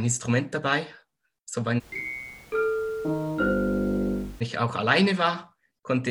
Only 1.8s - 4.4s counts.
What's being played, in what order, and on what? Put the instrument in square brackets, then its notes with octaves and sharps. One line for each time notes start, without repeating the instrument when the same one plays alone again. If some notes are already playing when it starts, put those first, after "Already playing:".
[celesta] C7 C#7
A4 F6
[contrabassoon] D#3
[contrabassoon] G1 [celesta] C5 F6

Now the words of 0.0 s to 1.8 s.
Instrument dabei, so wenn